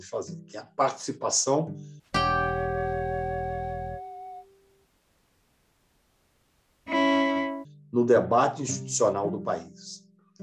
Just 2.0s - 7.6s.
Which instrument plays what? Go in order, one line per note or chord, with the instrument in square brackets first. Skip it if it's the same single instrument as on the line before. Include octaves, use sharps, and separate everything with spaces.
[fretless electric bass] E1 [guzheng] G4 G5 [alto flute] C#5 [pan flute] F#5
[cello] C#4 E4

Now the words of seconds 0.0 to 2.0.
de fazer, que é a participação